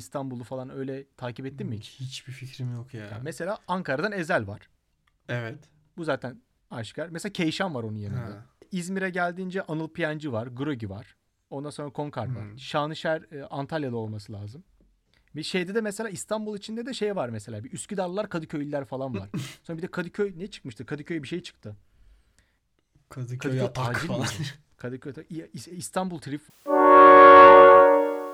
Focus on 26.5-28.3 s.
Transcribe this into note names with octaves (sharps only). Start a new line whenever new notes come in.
D4 F#4 A#4 C#5